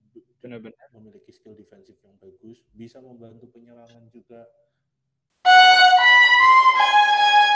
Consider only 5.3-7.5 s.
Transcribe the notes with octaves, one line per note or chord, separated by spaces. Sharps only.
F#5
B5
C6
G#5
G#5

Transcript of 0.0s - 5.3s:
benar-benar. memiliki skill defensif yang bagus bisa membantu penyerangan juga